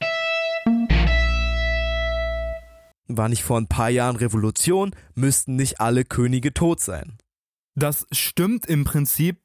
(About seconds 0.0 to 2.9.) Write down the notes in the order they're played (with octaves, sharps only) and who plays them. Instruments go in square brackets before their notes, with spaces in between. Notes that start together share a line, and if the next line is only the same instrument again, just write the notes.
[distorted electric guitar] E5
[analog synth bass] A#3
[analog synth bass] A#1 [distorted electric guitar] D#3 F3
[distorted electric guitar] E5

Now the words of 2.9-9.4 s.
War nicht vor ein paar Jahren Revolution? Müssten nicht alle Könige tot sein? Das stimmt im Prinzip.